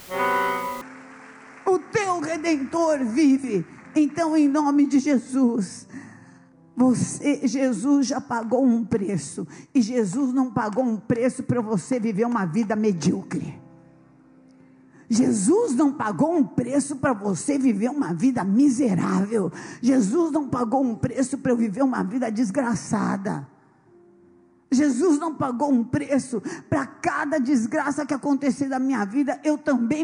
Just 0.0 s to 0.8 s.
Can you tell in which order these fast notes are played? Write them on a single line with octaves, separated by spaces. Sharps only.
F#3 C3 B3